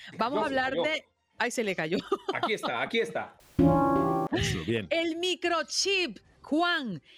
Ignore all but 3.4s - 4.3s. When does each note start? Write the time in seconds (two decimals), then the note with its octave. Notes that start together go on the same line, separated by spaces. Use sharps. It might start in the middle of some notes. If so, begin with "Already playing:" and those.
3.59 E3 C#4 D4 F4
3.96 G4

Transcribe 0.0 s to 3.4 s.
vamos a hablar de. Ay, se le cayó. Aquí está, aquí está.